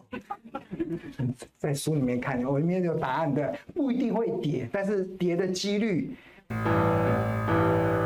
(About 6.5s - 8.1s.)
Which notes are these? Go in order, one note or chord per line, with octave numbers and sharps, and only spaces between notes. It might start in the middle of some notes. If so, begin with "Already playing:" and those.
Already playing: A1
G2 E3 G3
A1
G2 E3 G3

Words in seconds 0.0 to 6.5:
在书里面看，我里面有答案的，不一定会跌，但是跌的几率